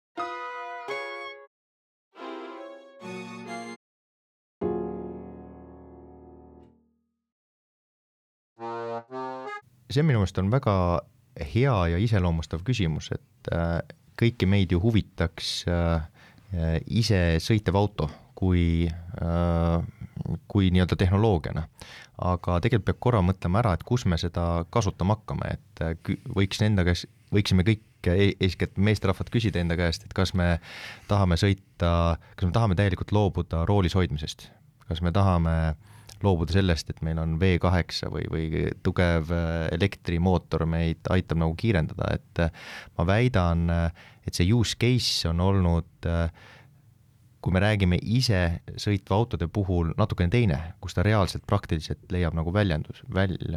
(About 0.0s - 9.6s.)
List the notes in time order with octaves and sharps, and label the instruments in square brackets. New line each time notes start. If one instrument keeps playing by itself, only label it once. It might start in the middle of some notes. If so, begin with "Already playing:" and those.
[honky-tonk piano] F4 D#6 [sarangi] B4
[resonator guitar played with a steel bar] G#4 C#5 [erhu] C#6
[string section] C4 E4 F4 G4 G#4 A#4
C#5
A#2 F#3 F#4 A5 C#6 D#6
F#3 A#3 F4 G#4 F5 C7
[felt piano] D#1 F#3 F4 G#4
[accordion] A#2
C3
G#4